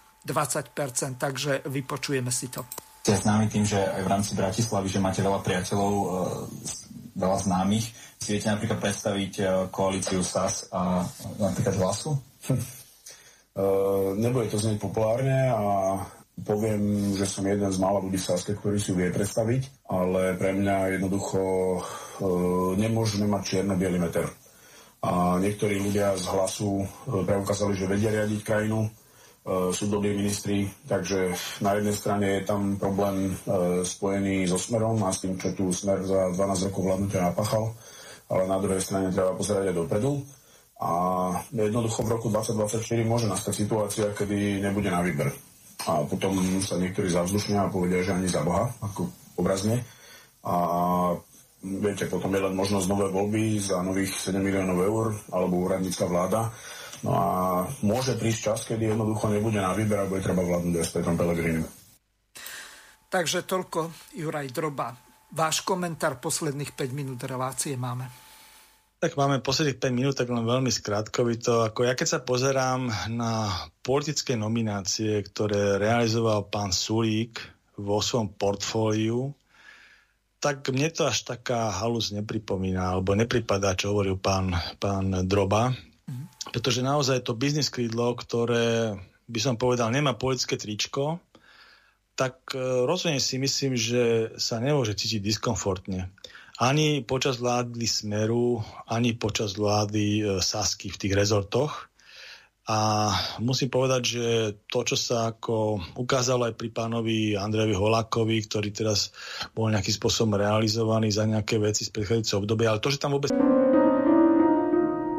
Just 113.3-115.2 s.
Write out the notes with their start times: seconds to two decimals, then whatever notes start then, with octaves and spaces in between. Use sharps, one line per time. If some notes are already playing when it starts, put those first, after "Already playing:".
Already playing: B3 C#4
113.39 C4 D4
113.73 C#4 D#4
114.06 D4 E4
114.39 D#4 F4
114.73 D#4 F4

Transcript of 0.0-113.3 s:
20%, takže vypočujeme si to. Ste známi tým, že aj v rámci Bratislavy, že máte veľa priateľov, eh, veľa známych. Si viete napríklad predstaviť koalíciu SAS a napríklad hlasu? nebude to znieť populárne a poviem, že som jeden z mála ľudí v Saske, ktorý si vie predstaviť, ale pre mňa jednoducho nemôžeme mať čierno-bielý meter. A niektorí ľudia z hlasu e, preukázali, že vedia riadiť krajinu, e, sú dobrí ministri, takže na jednej strane je tam problém e, spojený so smerom a s tým, čo tu smer za 12 rokov vládnutia napachal, ale na druhej strane treba pozerať aj dopredu. A jednoducho v roku 2024 môže nastať situácia, kedy nebude na výber a potom sa niektorí zavzdušnia a povedia, že ani za Boha, ako obrazne. A viete, potom je len možnosť nové voľby za nových 7 miliónov eur alebo úradnícka vláda. No a môže prísť čas, kedy jednoducho nebude na výber a bude treba vládnuť aj s Petrom Pelegrinim. Takže toľko Juraj Droba. Váš komentár posledných 5 minút relácie máme. Tak máme posledných 5 minút, tak len veľmi skrátkovito. Ako ja keď sa pozerám na politické nominácie, ktoré realizoval pán Sulík vo svojom portfóliu, tak mne to až taká halus nepripomína, alebo nepripadá, čo hovoril pán, pán Droba, mm. pretože naozaj to biznis krídlo, ktoré by som povedal, nemá politické tričko, tak e, rozhodne si myslím, že sa nemôže cítiť diskomfortne. Ani počas vlády Smeru, ani počas vlády e, Sasky v tých rezortoch. A musím povedať, že to, čo sa ako ukázalo aj pri pánovi Andrejovi Holákovi, ktorý teraz bol nejakým spôsobom realizovaný za nejaké veci z predchádzajúceho obdobia, ale to, že tam vôbec